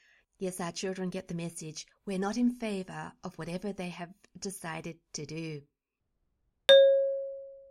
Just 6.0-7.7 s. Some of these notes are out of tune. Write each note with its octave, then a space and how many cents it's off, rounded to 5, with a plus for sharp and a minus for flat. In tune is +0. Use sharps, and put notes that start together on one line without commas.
C#5 -25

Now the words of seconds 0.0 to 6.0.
Yes, our children get the message. We're not in favor of whatever they have decided to do.